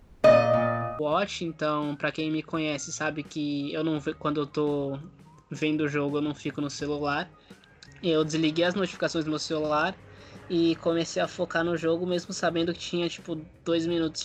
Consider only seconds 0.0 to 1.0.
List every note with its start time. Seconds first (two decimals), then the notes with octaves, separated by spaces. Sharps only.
0.24 A#2 D#5
0.53 A#2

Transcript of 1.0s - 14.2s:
Watch, então para quem me conhece sabe que eu não quando eu tô vendo o jogo, eu não fico no celular. Eu desliguei as notificações do meu celular e comecei a focar no jogo, mesmo sabendo que tinha tipo dois minutos